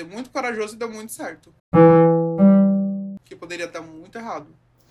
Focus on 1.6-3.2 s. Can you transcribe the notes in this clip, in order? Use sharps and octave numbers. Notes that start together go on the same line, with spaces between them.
E3
G3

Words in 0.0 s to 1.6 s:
É muito corajoso e deu muito certo.